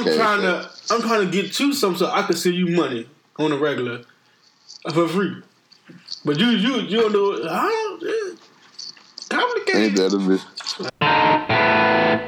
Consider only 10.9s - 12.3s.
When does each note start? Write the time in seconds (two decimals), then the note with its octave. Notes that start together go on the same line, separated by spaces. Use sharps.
11.02 D3 D#4
11.50 A2 B3